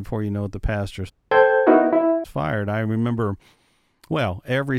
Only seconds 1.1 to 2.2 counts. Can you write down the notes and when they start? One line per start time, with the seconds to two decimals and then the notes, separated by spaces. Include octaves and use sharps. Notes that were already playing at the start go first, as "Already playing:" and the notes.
1.31 A4 C5 G5 G6 G#6
1.67 B3 D#4 E4 F#4 A#4
1.93 E4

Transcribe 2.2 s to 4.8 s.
fired. I remember well, every